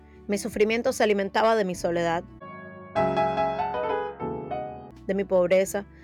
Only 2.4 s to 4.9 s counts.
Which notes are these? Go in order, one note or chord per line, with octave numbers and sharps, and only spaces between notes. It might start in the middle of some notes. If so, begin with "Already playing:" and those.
Already playing: G#1 F#2 D#3 C#5
C#2 C#3 F#3 E5 G#5
E5 G#5
E5 G#5
F#5 A5
B4 D#5
A4
G#4 B4
E1 D#2 C#3 E3 A4
D#5 F#5